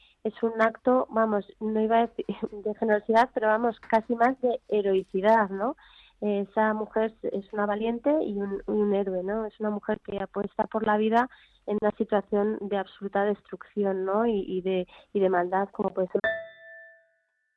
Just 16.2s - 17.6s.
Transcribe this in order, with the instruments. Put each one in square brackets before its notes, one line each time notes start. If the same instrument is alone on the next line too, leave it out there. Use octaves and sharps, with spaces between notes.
[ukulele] E5 [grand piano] A6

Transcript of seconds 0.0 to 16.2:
es un acto, vamos, no iba a decir de generosidad, pero vamos, casi más de heroicidad, ¿no? Esa mujer es una valiente y un, héroe, ¿no? Es una mujer que apuesta por la vida en una situación de absoluta destrucción, ¿no? Y, y de, y de maldad, como puede ser